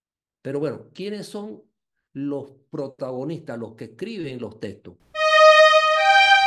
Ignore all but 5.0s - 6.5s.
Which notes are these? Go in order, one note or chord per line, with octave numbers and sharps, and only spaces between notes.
D#5
G5